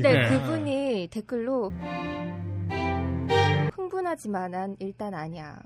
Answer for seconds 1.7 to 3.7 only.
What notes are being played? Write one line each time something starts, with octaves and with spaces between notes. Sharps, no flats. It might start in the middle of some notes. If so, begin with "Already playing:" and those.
Already playing: E2 C3 F3
D4 F4
G2 F3
F2 C3 E3 E4 G4
G2 D3 F3 G4 A#4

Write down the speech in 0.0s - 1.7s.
네, 네. 그분이 댓글로